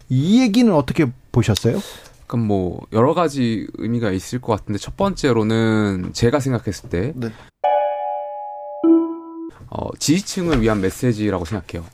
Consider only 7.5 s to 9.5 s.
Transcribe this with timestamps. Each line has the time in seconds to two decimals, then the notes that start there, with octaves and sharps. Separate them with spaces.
7.64 D5 F#5 G#5
8.84 E4